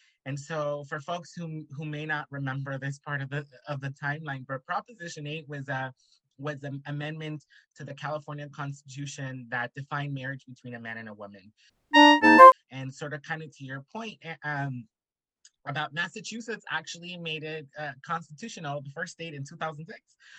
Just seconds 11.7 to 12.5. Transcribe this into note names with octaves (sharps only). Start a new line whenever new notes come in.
D4 A#5
G#2 A#3 D#4 A5
F4 C5 C6